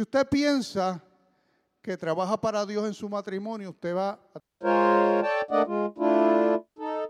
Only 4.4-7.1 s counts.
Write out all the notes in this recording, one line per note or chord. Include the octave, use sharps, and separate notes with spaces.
G#3 F4 A#4 C5 C#5
A4 C#5 D5 G5 A5
A3 A#3 D4 D5 D#5 F#5
G#3 F4
A3 D4 E4 F4
D#4 A4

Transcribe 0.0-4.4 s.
usted piensa que trabaja para Dios en su matrimonio, usted va a